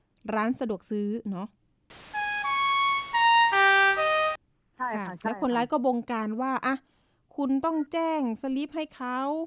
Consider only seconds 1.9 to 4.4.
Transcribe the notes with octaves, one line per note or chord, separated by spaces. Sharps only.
G#5
C#6
A#5
G4
D#5